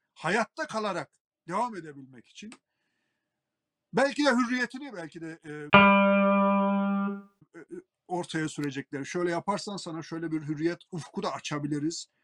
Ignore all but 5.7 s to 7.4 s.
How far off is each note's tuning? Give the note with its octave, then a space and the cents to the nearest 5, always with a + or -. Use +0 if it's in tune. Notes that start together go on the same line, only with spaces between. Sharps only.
G3 +20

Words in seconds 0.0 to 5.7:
hayatta kalarak devam edebilmek için belki de hürriyetini belki de e,